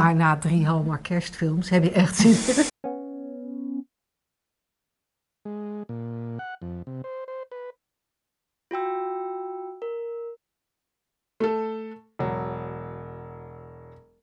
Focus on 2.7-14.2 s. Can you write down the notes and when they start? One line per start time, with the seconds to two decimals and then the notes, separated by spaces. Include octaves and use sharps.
2.84 B3 C#4
5.45 G#3
5.89 A#2
6.39 F#5
6.62 F2
6.87 C3
7.04 C5
7.28 C5
7.52 B4
8.71 F4 F#4 G5 E6
9.82 A#4
11.40 A3 A4
12.19 E1 F#3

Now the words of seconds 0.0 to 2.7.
Maar na drie Hallmark kerstfilms heb je echt zin